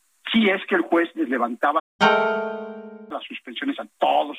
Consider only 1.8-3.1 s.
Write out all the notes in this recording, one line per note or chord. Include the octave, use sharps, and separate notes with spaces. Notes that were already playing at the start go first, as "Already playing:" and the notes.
G#3 A3 A#4 F#5 G5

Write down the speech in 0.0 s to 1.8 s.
si es que el juez les levantaba